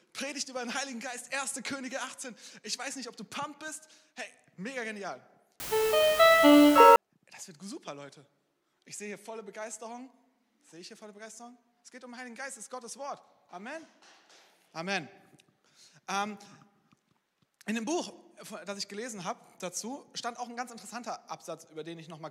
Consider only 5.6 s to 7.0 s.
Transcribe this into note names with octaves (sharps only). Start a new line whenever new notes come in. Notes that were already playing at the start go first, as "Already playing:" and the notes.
A4
D#5
E5
D4
A#4 C#5 A#5 E6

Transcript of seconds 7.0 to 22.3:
Das wird super, Leute. Ich sehe hier volle Begeisterung. Sehe ich hier volle Begeisterung? Es geht um den Heiligen Geist, es ist Gottes Wort. Amen. Amen. Ähm, in dem Buch, das ich gelesen habe dazu, stand auch ein ganz interessanter Absatz, über den ich nochmal